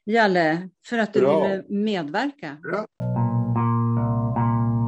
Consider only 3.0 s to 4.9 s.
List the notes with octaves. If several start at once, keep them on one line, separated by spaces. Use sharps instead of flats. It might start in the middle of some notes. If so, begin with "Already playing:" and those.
Already playing: B1
A#2
A#2
C2
A#2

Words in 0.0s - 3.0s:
Jalle för att du Bra. ville medverka. Ja,